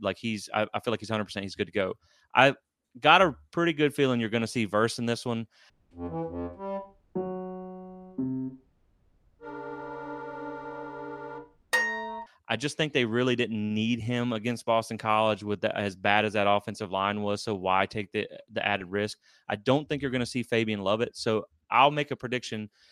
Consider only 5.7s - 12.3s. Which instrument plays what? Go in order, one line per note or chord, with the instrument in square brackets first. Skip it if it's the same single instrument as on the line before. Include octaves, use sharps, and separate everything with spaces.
[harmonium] F2
E3
F2
G3
[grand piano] F#3
C3
[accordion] C#3 D4 A#4
[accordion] A3 [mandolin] A#5